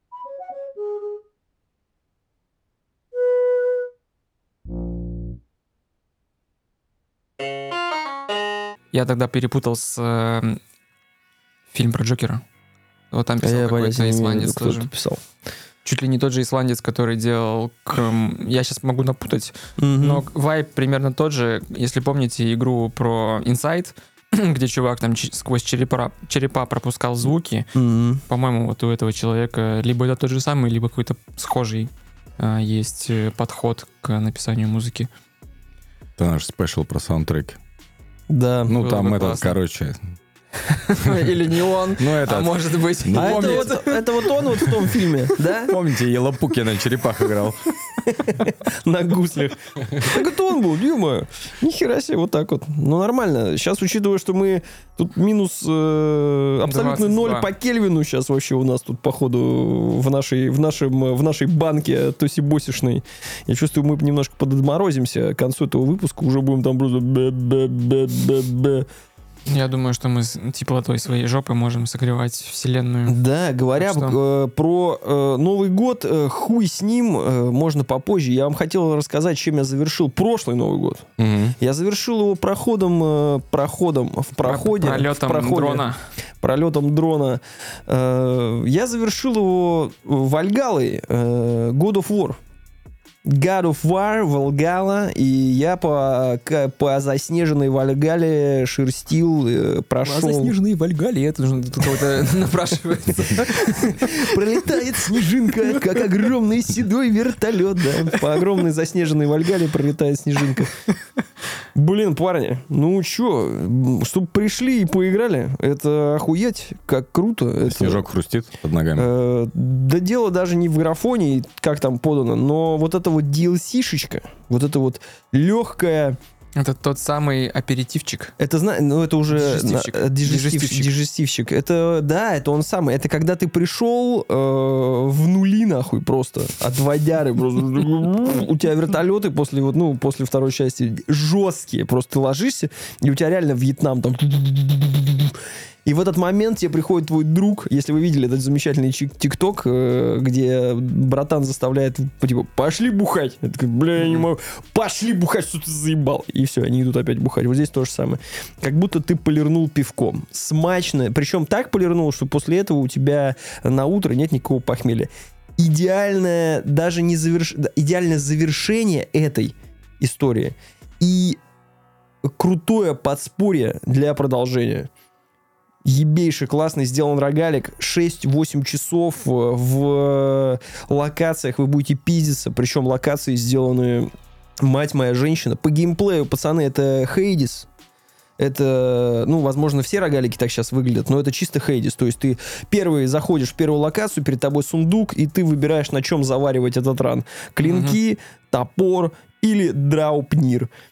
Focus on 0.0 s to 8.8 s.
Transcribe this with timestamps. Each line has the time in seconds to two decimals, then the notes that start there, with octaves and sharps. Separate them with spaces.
0.12 B5
0.25 C#5
0.39 F#5
0.51 C#5
0.76 G#4
1.00 G#4
3.14 B4
4.65 A#1
7.39 C#3
7.71 F4
7.91 D#4
8.05 C#4
8.29 G#3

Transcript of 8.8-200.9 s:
Я тогда перепутал с э, фильм про Джокера. Вот там писал какой-то исландец тоже. писал. Чуть ли не тот же исландец, который делал... Я сейчас могу напутать, Мгм. но вайп примерно тот же. Если помните игру про Inside, где чувак там ч- сквозь черепа, черепа пропускал звуки, Мгм. по-моему, вот у этого человека либо это тот же самый, либо какой-то схожий а, есть э, подход к написанию музыки. Это наш спешл про саундтреки. Да. Ну, Было там бы этот, классно. короче... Или не он, Ну, а этот... может быть... Ну, А это вот, это вот он вот в том фильме, да? Помните, Елопуки на черепах играл? На гуслях. Так это он был, Дюма. Нихера себе, вот так вот. Ну, нормально. Сейчас, учитывая, что мы тут минус э, абсолютно 22. ноль по Кельвину сейчас вообще у нас тут, походу, в нашей, в нашем, в нашей банке тосибосишной. Я чувствую, мы немножко подотморозимся. К концу этого выпуска уже будем там просто... Я думаю, что мы с теплотой своей жопы можем согревать вселенную. Да, говоря Так э, про э, Новый год, э, хуй с ним, э, можно попозже. Я вам хотел рассказать, чем я завершил прошлый Новый год. Я завершил его проходом, э, проходом в проходе, Пролетом в проходе, дрона. пролетом дрона. Э, я завершил его Вальгалой, э, God of War. God of War, Волгала, и я по, к- по заснеженной Вальгале шерстил, э, прошел. заснеженные Вальгали, это же тут кого-то напрашивается. Пролетает снежинка, как огромный седой вертолет, да. По огромной заснеженной Вальгале пролетает снежинка. Блин, парни, ну чё, чтобы пришли и поиграли, это охуеть, как круто. Это, Снежок хрустит под ногами. э, да дело даже не в графоне, как там подано, но вот эта вот DLC-шечка, вот это вот легкая, Это тот самый аперитивчик. это, зна- ну, это уже Дижестивчик. на- э. Это, да, это он самый. Это когда ты пришел э, в нули, нахуй, просто. От водяры. Просто. У тебя вертолеты после, вот, ну, после второй части жесткие. Просто ты ложишься, и у тебя реально Вьетнам там... И в этот момент тебе приходит твой друг, если вы видели этот замечательный тикток, э, где братан заставляет, типа, пошли бухать. Я такой, бля, я не могу. Пошли бухать, что ты заебал. И все, они идут опять бухать. Вот здесь то же самое. Как будто ты полирнул пивком. Смачно. Причем так полирнул, что после этого у тебя на утро нет никакого похмелья. Идеальное, даже не заверш... идеальное завершение этой истории. И крутое подспорье для продолжения ебейший, классный сделан рогалик. 6-8 часов э, в локациях вы будете пиздиться. Причем локации сделаны, мать моя женщина. По геймплею, пацаны, это Хейдис. Это, ну, возможно, все рогалики так сейчас выглядят, но это чисто Хейдис. То есть ты первый заходишь в первую локацию, перед тобой сундук, и ты выбираешь, на чем заваривать этот ран. Клинки, топор или драупнир.